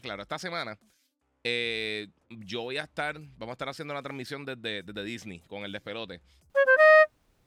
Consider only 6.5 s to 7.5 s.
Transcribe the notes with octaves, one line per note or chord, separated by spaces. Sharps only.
C#5
C5
D#5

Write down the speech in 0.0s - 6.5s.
claro, esta semana eh, yo voy a estar, vamos a estar haciendo una transmisión desde, Disney con el despelote.